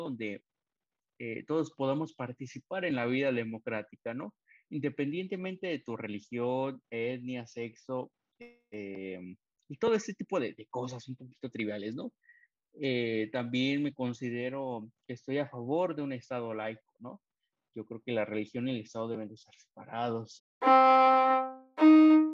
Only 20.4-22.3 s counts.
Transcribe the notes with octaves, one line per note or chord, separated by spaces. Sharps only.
C4
D#4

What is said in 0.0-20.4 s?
Donde eh, todos podamos participar en la vida democrática, ¿no? independientemente de tu religión, etnia, sexo, eh, y todo este tipo de, de, cosas un poquito triviales, ¿no? Eh, también me considero que estoy a favor de un Estado laico, ¿no? Yo creo que la religión y el Estado deben de estar separados.